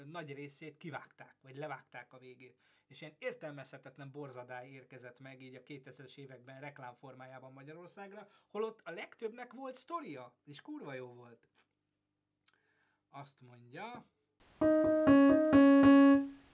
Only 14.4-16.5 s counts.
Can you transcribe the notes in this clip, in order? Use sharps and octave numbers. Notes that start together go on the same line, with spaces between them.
D#4
D#4
C#4
D#4
C#4
C#4